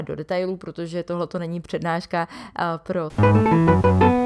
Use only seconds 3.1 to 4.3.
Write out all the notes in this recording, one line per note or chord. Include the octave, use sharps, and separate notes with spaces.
G#2 B4
A3
A4
E3
F#2 B4
F#2 B4
B3 A4